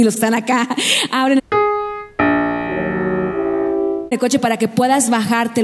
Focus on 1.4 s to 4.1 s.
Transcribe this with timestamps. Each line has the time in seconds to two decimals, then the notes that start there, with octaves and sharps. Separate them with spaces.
1.52 G#4
2.19 A#1
2.66 D#2 F#3
3.32 C#4 E4 G4